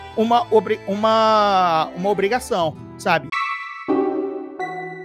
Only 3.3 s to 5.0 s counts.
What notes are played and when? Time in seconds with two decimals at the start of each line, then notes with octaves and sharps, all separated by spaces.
3.32 C#6 D6 E6 B6
3.88 C#4 D#4 F#4 G4
4.59 E3 F#4 B6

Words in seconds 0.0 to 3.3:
uma, uma, uma obrigação, sabe?